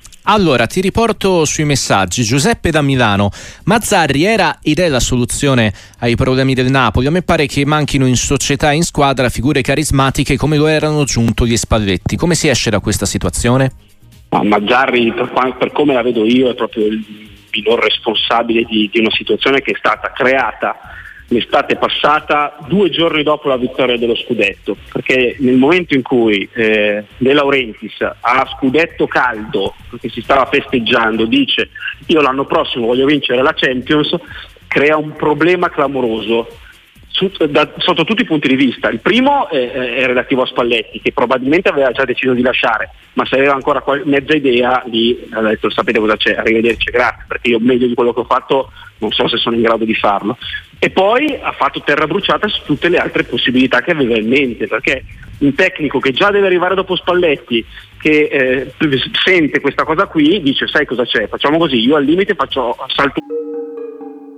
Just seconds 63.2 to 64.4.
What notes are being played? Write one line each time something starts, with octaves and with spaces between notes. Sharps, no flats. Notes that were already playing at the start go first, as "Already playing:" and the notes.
Already playing: D4
A#4
C#4
A4
C#4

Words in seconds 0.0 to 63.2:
Allora, ti riporto sui messaggi. Giuseppe da Milano. Mazzarri era ed è la soluzione ai problemi del Napoli. A me pare che manchino in società e in squadra figure carismatiche come lo erano giunto gli Spalletti. Come si esce da questa situazione? Ma Mazzarri, per, per, come la vedo io, è proprio il minor responsabile di, di una situazione che è stata creata l'estate passata, due giorni dopo la vittoria dello scudetto, perché nel momento in cui eh, De Laurentiis a scudetto caldo, perché si stava festeggiando, dice io l'anno prossimo voglio vincere la Champions, crea un problema clamoroso su, da, sotto tutti i punti di vista. Il primo è, è, relativo a Spalletti, che probabilmente aveva già deciso di lasciare, ma se aveva ancora qual- mezza idea di ha detto sapete cosa c'è, arrivederci, grazie, perché io meglio di quello che ho fatto non so se sono in grado di farlo. E poi ha fatto terra bruciata su tutte le altre possibilità che aveva in mente, perché un tecnico che già deve arrivare dopo Spalletti, che eh, sente questa cosa qui, dice sai cosa c'è, facciamo così, io al limite faccio, salto